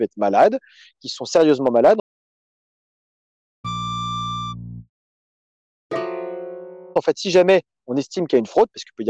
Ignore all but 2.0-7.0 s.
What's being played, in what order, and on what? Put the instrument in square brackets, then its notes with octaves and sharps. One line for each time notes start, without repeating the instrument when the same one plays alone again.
[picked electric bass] A#1 [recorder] D6
[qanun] F3 F#3 [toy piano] A4 E5 D6